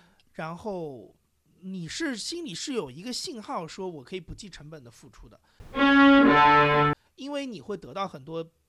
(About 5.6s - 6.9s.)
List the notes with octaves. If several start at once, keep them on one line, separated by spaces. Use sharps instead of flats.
C#4
D3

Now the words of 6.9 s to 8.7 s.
因为你会得到很多。